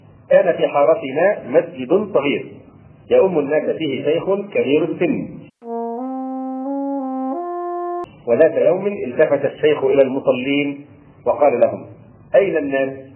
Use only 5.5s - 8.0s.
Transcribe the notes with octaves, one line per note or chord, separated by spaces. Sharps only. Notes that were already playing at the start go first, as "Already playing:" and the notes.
A#3
C4
C#4
C4
F4